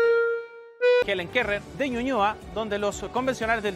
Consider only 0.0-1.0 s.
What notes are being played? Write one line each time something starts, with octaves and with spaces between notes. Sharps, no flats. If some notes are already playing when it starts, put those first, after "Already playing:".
Already playing: A#4
B4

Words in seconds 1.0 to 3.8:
Helen Kerrer de Ñuñoa, donde los convencionales del